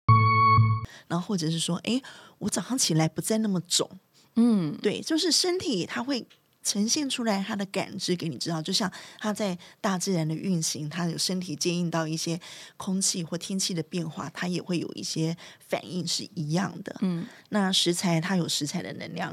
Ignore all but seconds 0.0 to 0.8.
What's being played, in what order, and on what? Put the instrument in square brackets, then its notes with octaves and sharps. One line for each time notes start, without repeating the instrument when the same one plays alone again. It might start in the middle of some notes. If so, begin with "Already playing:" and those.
[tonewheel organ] A2 C#6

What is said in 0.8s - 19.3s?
然后或者是说，哎，我早上起来不再那么肿，嗯，对，就是身体它会。呈现出来它的感知给你知道，就像它在大自然的运行，它有身体接应到一些空气或天气的变化，它也会有一些反应是一样的。嗯，那食材它有食材的能量。